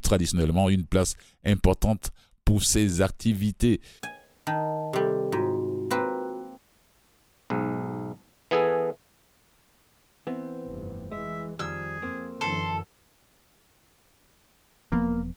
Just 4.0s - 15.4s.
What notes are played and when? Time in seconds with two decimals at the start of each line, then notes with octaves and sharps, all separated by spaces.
4.03 G#5
4.47 D#3 A5
4.93 C3 G3 G4 A4
5.32 G#2 F4 F#4
5.91 A#3 C4 B4
7.50 B1 G#2
8.51 E3 B3 G#4 A4 G#5
10.27 E3 B3 C4
10.68 F1 G2
11.12 E3 G#3 E5
11.59 F2 D#3 F3 G3 G#4 E6
12.02 F2 A#3 C4
12.41 F#2 D3 E3 A4 C6
14.92 E1 F3 A#3 B3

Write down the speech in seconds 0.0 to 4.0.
traditionnellement une place importante pour ces activités.